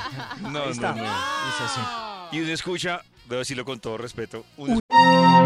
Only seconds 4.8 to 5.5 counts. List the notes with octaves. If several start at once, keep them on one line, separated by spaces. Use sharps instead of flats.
C3 F3 C4 A#5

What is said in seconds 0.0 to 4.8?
No, Ahí está. no, no. Es así. Y uno escucha, debo decirlo con todo respeto, uno Uy.